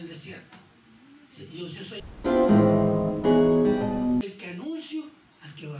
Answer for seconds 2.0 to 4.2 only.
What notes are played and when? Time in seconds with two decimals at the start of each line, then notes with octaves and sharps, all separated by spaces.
2.24 B3 C4 D4 E4 F4 G4
2.48 A2 D#3 E3 G#3 C4
3.24 E3 B3 D#4 F#4 G#4 C#5
3.65 G3
3.81 B2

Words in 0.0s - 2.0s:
el desierto. Yo, soy